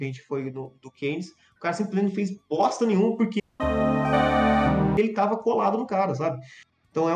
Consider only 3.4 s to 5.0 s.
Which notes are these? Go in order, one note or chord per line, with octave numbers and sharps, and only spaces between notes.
D2 D3 A3 C4 D#5
G5
D2 D3 A3 C4 D5 F#5
D2 C3 D#3 G3